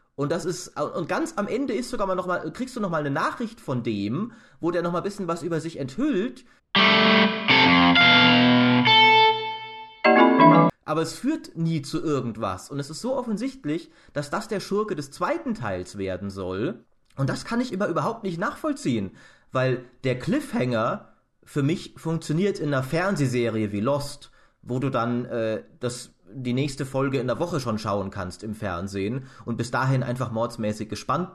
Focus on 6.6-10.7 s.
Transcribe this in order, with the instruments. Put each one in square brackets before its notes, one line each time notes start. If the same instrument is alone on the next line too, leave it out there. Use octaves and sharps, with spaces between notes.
[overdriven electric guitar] G3 A3
C3 A4
F2
B2 F5
A4
[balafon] A#3 E4 G4 D5 D#5 A#5
C4 E4 F4 A4 G#5 B5
D#3 E3 A#3 D4 E4 E5
E3 F3 G#3 B4 G#5 D6